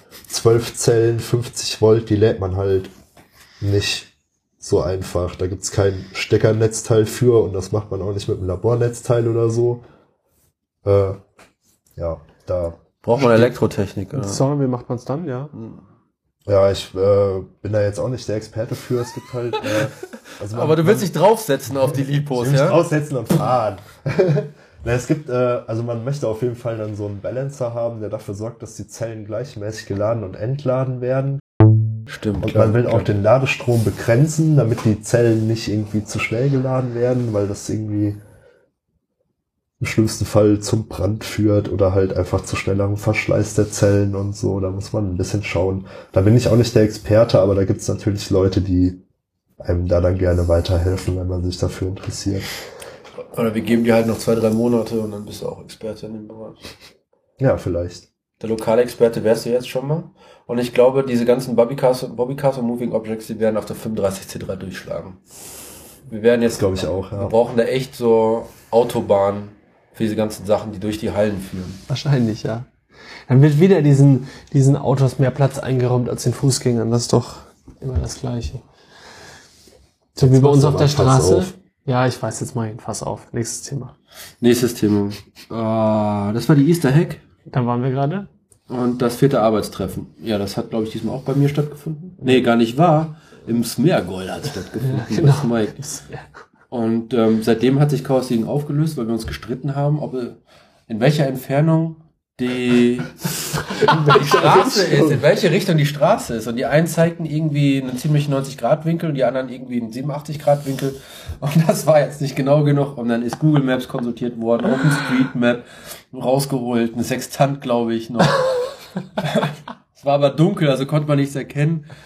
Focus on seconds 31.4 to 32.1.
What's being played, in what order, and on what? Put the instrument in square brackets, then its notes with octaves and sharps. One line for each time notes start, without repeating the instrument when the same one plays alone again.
[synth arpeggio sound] A2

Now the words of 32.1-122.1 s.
Stimmt, Und klar, man will klar. auch den Ladestrom begrenzen, damit die Zellen nicht irgendwie zu schnell geladen werden, weil das irgendwie im schlimmsten Fall zum Brand führt oder halt einfach zu schnellerem Verschleiß der Zellen und so. Da muss man ein bisschen schauen. Da bin ich auch nicht der Experte, aber da gibt's natürlich Leute, die einem da dann gerne weiterhelfen, wenn man sich dafür interessiert. Oder wir geben dir halt noch zwei, drei Monate und dann bist du auch Experte in dem Bereich. Ja, vielleicht. Der lokale Experte wärst du jetzt schon mal. Und ich glaube, diese ganzen Bobbycars und, Bobbycars und Moving Objects, die werden auf der 35C3 durchschlagen. Wir werden jetzt, glaube ich auch, wir ja. brauchen da echt so Autobahnen für diese ganzen Sachen, die durch die Hallen führen. Wahrscheinlich, ja. Dann wird wieder diesen, diesen Autos mehr Platz eingeräumt als den Fußgängern. Das ist doch immer das Gleiche. So wie bei uns auf der Straße. auf. Ja, ich weiß jetzt mal hin. Fass auf. Nächstes Thema. Nächstes Thema. Ah, das war die Easter Hack Da waren wir gerade. und das vierte Arbeitstreffen. Ja, das hat, glaube ich, diesmal auch bei mir stattgefunden. Nee, gar nicht wahr. Im Smeargold hat es stattgefunden. Ja, genau. Und ähm, seitdem hat sich Chaos League aufgelöst, weil wir uns gestritten haben, ob äh, in welcher Entfernung die, die Straße ist, in welche Richtung die Straße ist. Und die einen zeigten irgendwie einen ziemlich 90-Grad-Winkel und die anderen irgendwie einen 87-Grad-Winkel. Und das war jetzt nicht genau genug. Und dann ist Google Maps konsultiert worden, OpenStreetMap rausgeholt, ein Sextant, glaube ich, noch. es war aber dunkel, also konnte man nichts erkennen.